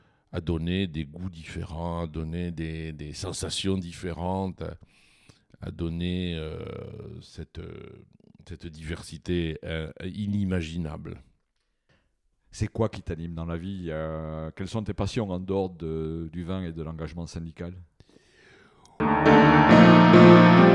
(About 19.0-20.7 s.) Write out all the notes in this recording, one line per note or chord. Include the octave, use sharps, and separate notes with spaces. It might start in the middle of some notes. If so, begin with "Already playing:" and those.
Already playing: D#2 D3 A3 D#4 A4
D#2 D3 A3 D#4 A4
A#2 F3 A3 D#4
A#2 F3 A3 D#4
G3 C4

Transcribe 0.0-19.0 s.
à donner des goûts différents, à donner des, des sensations différentes, à, donner euh, cette, cette diversité inimaginable. C'est quoi qui t'anime dans la vie Quelles sont tes passions en dehors de, du vin et de l'engagement syndical?